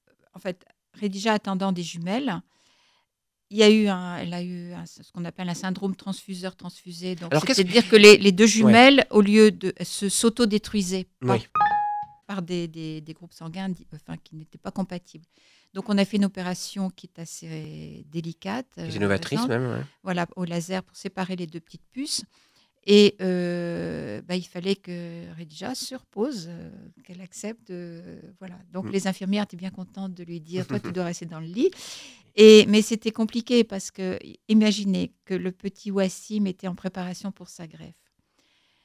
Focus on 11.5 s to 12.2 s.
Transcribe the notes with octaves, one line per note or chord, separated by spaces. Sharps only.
D#6
G#5
A6
G#5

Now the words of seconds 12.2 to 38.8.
par des, des- des groupes sanguins enfin, qui n'étaient pas compatibles. Donc, on a fait une opération qui est assez délicate. Est euh, novatrice récente même. ouais. voilà, au laser pour séparer les deux petites puces. Et euh, bah, il fallait que Redija se repose, euh, qu'elle accepte. euh, voilà. Donc Mm. les infirmières étaient bien contentes de lui dire Toi, tu dois rester dans le lit. Et, mais c'était compliqué parce que, imaginez que le petit Wassim était en préparation pour sa greffe.